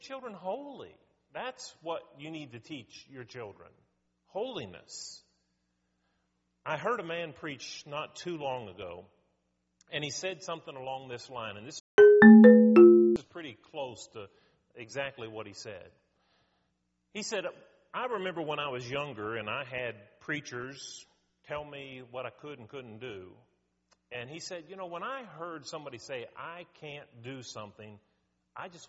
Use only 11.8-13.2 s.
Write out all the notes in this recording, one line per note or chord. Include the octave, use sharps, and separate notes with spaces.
G#4
A3
B4
F4